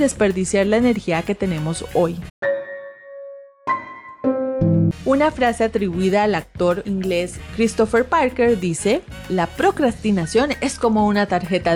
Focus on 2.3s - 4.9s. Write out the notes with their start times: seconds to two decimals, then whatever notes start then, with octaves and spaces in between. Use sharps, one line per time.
2.42 C#5 A6 A#6
3.67 C6 B6
4.24 C4
4.61 G#2 E3